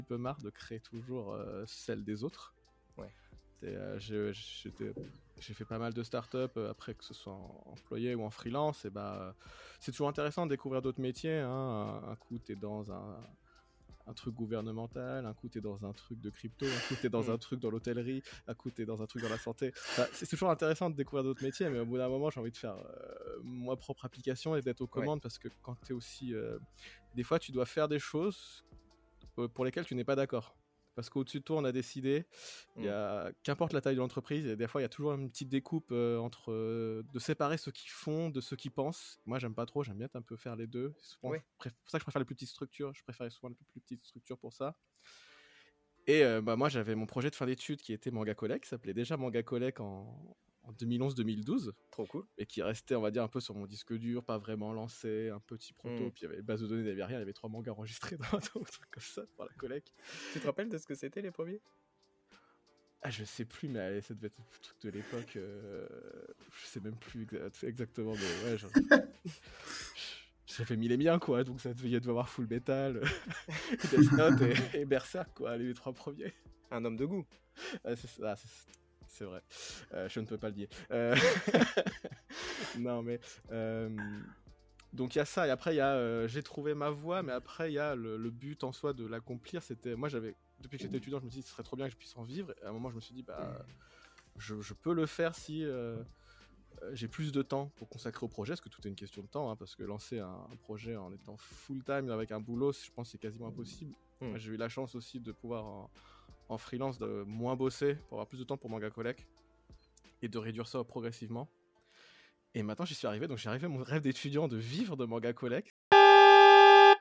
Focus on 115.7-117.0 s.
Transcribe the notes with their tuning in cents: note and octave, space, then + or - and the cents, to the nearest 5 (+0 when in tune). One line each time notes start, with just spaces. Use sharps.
G4 +30 G#5 +45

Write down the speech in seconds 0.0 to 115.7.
peu marre de créer toujours celles des autres. Ouais. Euh, j'ai fait pas mal de startups euh, après que ce soit en employé ou en freelance. Et bah, euh, c'est toujours intéressant de découvrir d'autres métiers. hein. Un, un coup, tu es dans un, un truc gouvernemental, un coup, tu es dans un truc de crypto, un coup, tu es dans Mm. un truc dans l'hôtellerie, un coup, tu es dans un truc dans la santé. C'est toujours intéressant de découvrir d'autres métiers, mais au bout d'un moment, j'ai envie de faire euh, moi propre application et d'être aux commandes parce que quand tu es aussi. euh, des fois, tu dois faire des choses pour lesquelles tu n'es pas d'accord. Parce qu'au-dessus de toi, on a décidé, il y a, qu'importe la taille de l'entreprise, et des fois, il y a toujours une petite découpe euh, entre euh, de séparer ceux qui font de ceux qui pensent. Moi, j'aime pas trop, j'aime bien un peu faire les deux. C'est pour ça que je préfère les plus petites structures. Je préférais souvent les plus, plus petites structures pour ça. Et euh, bah, moi, j'avais mon projet de fin d'études qui était Manga Collect, qui s'appelait déjà Manga Collect en, en 2011-2012 Trop cool. et qui restait, on va dire, un peu sur mon disque dur, pas vraiment lancé, un petit proto, Mm. puis il y avait base de données, il n'y avait rien, il y avait trois mangas enregistrés dans un truc comme ça pour la collecte. Tu te rappelles de ce que c'était les premiers? Ah, je sais plus, mais allez, ça devait être un truc de l'époque, euh, je sais même plus exa- exactement, mais ouais, genre... J'avais mis les miens, quoi, donc ça devait, devait avoir Full Metal, Death Note et, et Berserk, quoi, les trois premiers. Un homme de goût. Ah, c'est ça, c'est- vrai. Euh, je ne peux pas le dire. Euh, non, mais. euh, Donc il y a ça, et après il y a. J'ai trouvé ma voie, mais après il y a le, but en soi de l'accomplir. C'était. Moi j'avais. Depuis que j'étais étudiant, je me dis ce serait trop bien que je puisse en vivre. Et à un moment, je me suis dit, bah. Je, peux le faire si. j'ai plus de temps pour consacrer au projet, parce que tout est une question de temps, hein, parce que lancer un, un projet en étant full time avec un boulot, je pense c'est quasiment impossible. Hmm. J'ai eu la chance aussi de pouvoir en, freelance de moins bosser pour avoir plus de temps pour Manga Collect et de réduire ça progressivement. Et maintenant, j'y suis arrivé. Donc, j'ai arrivé à mon rêve d'étudiant de vivre de Manga Collect.